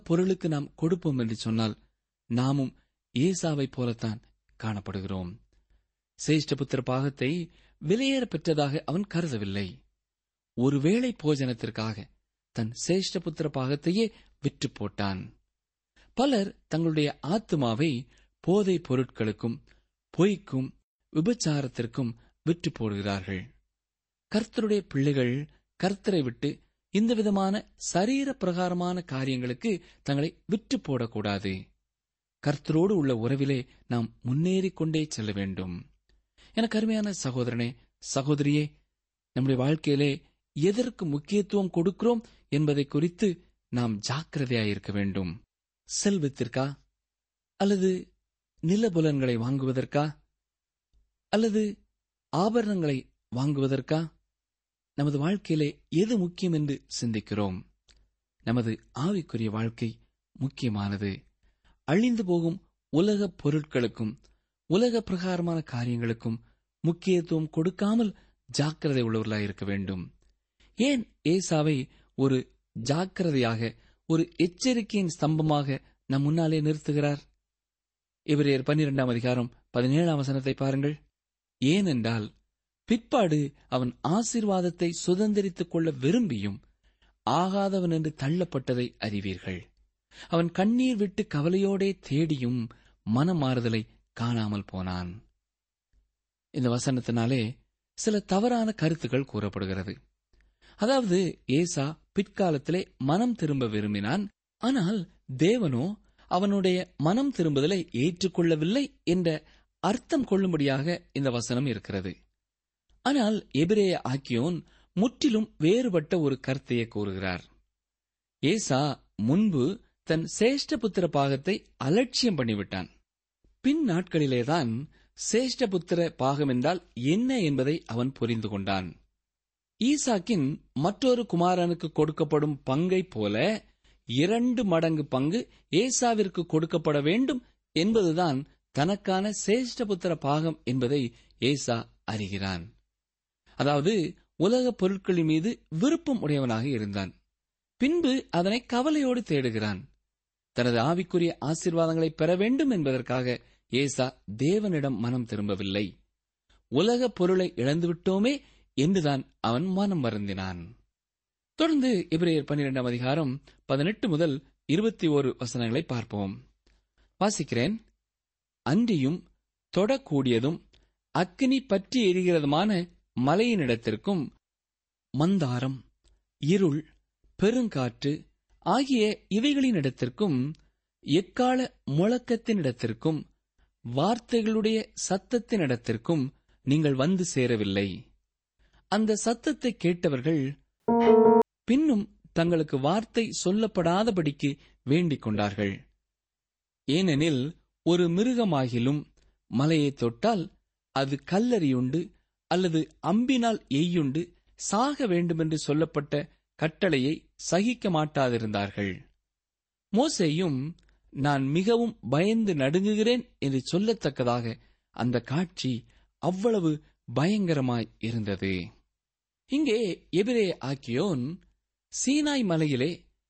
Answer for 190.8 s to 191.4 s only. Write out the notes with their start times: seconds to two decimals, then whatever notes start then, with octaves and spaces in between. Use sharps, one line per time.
190.88 A#3
191.07 A3
191.25 A#3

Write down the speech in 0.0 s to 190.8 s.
பொருளுக்கு நாம் கொடுப்போம் என்று சொன்னால் நாமும் ஏசாவைப் போலத்தான் காணப்படுகிறோம். சேஷ்டபுத்திர பாகத்தை விலையேற பெற்றதாக அவன் கருதவில்லை. ஒருவேளை போஜனத்திற்காக தன் சேஷ்டபுத்திர பாகத்தையே விற்று போட்டான். பலர் தங்களுடைய ஆத்மாவை போதைப் பொருட்களுக்கும் பொய்க்கும் விபச்சாரத்திற்கும் விற்று போடுகிறார்கள். கர்த்தருடைய பிள்ளைகள் கர்த்தரை விட்டு இந்த விதமான சரீர பிரகாரமான காரியங்களுக்கு தங்களை விற்று போடக்கூடாது. கர்த்தரோடு உள்ள உறவிலே நாம் முன்னேறிக் கொண்டே செல்ல வேண்டும். எனக்கு அருமையான சகோதரனே சகோதரியே நம்முடைய வாழ்க்கையிலே எதற்கு முக்கியத்துவம் கொடுக்கிறோம் என்பதை குறித்து நாம் ஜாக்கிரதையாயிருக்க வேண்டும். செல்வத்திற்கா? அல்லது நிலபுலன்களை வாங்குவதற்கா? அல்லது ஆபரணங்களை வாங்குவதற்கா? நமது வாழ்க்கையிலே எது முக்கியம் என்று சிந்திக்கிறோம். நமது ஆவிக்குரிய வாழ்க்கை முக்கியமானது. அழிந்து போகும் உலகப் பொருட்களுக்கும் உலக பிரகாரமான காரியங்களுக்கும் முக்கியத்துவம் கொடுக்காமல் ஜாக்கிரதை உள்ளவர்களாக இருக்க வேண்டும். ஏன் ஏசாவை ஒரு ஜாக்கிரதையாக ஒரு எச்சரிக்கையின் ஸ்தம்பமாக நம் முன்னாலே நிறுத்துகிறார்? இவரையர் பன்னிரெண்டாம் அதிகாரம் பதினேழாம் வசனத்தை பாருங்கள். ஏனென்றால் பிற்பாடு அவன் ஆசீர்வாதத்தை சுதந்திரித்துக் கொள்ள விரும்பியும் ஆகாதவன் என்று தள்ளப்பட்டதை அறிவீர்கள். அவன் கண்ணீர் விட்டு கவலையோடே தேடியும் மனமாறுதலை காணாமல் போனான். இந்த வசனத்தினாலே சில தவறான கருத்துக்கள் கூறப்படுகிறது. அதாவது ஏசா பிற்காலத்திலே மனம் திரும்ப விரும்பினான் ஆனால் தேவனோ அவனுடைய மனம் திரும்புதலை ஏற்றுக்கொள்ளவில்லை என்ற அர்த்தம் கொள்ளும்படியாக இந்த வசனம் இருக்கிறது. ஆனால் எபிரேய ஆக்கியோன் முற்றிலும் வேறுபட்ட ஒரு கருத்தையே கூறுகிறார். ஏசா முன்பு தன் சேஷ்டபுத்திர பாகத்தை அலட்சியம் பண்ணிவிட்டான். பின் நாட்களிலேதான் சேஷ்டபுத்திர பாகம் என்றால் என்ன என்பதை அவன் புரிந்து கொண்டான். ஈசாக்கின் மற்றொரு குமாரனுக்கு கொடுக்கப்படும் பங்கைப் போல இரண்டு மடங்கு பங்கு ஏசாவிற்கு கொடுக்கப்பட வேண்டும் என்பதுதான் தனக்கான சேஷ்டபுத்திர பாகம் என்பதை ஏசா அறிகிறான். அதாவது உலகப் பொருட்களின் மீது விருப்பம் உடையவனாக இருந்தான். பின்பு அதனை கவலையோடு தேடுகிறான். தனது ஆவிக்குரிய ஆசீர்வாதங்களை பெற வேண்டும் என்பதற்காக ஏசா தேவனிடம் மனம் திரும்பவில்லை. உலக பொருளை இழந்துவிட்டோமே என்றுதான் அவன் மனம் வருந்தினான். தொடர்ந்து இப்ரேயர் பன்னிரெண்டாம் அதிகாரம் பதினெட்டு முதல் இருபத்தி ஓரு வசனங்களை பார்ப்போம். வாசிக்கிறேன். அன்றியும் தொடக்கூடியதும் அக்கினி பற்றி எரிகிறதுமான மலையினிடத்திற்கும் மந்தாரம் இருள் பெருங்காற்று ஆகிய இவைகளினிடத்திற்கும் எக்கால முழக்கத்தினிடத்திற்கும் வார்த்தைகளுடைய சத்தத்தினிடத்திற்கும் நீங்கள் வந்து சேரவில்லை. அந்த சத்தத்தை கேட்டவர்கள்